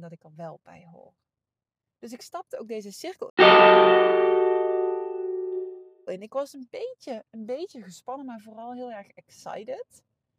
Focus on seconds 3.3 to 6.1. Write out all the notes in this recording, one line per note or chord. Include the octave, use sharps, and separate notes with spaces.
F#4 G4 A4 D#5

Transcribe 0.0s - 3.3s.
dat ik er wel bij hoor. Dus ik stapte ook deze cirkel